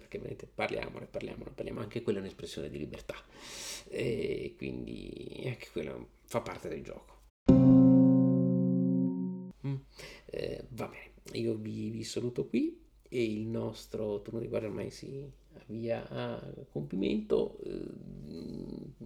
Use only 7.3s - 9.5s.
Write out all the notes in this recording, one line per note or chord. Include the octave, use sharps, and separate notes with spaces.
C3 F#3 C4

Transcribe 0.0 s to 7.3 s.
perché veramente parliamone, parliamone, parliamo, anche quella è un'espressione di libertà, e quindi anche quello fa parte del gioco.